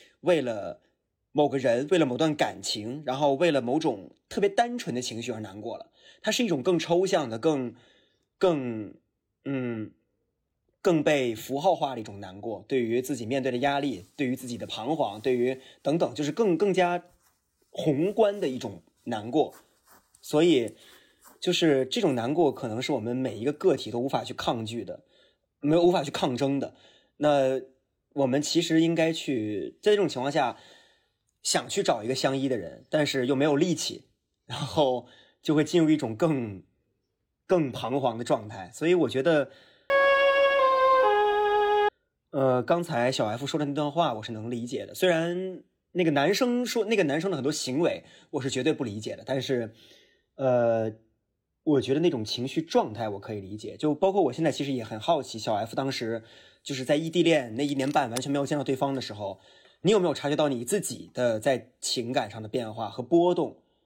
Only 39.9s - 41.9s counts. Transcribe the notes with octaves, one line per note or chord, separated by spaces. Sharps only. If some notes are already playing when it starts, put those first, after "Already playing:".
Already playing: C#5
C5
G#4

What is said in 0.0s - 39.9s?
为了。某个人为了某段感情，然后为了某种特别单纯的情绪而难过了，它是一种更抽象的、更、更嗯、更被符号化的一种难过。对于自己面对的压力，对于自己的彷徨，对于等等，就是更更加宏观的一种难过。所以，就是这种难过，可能是我们每一个个体都无法去抗拒的，没有无法去抗争的。那我们其实应该去在这种情况下。想去找一个相依的人，但是又没有力气，然后就会进入一种更更彷徨的状态。所以我觉得，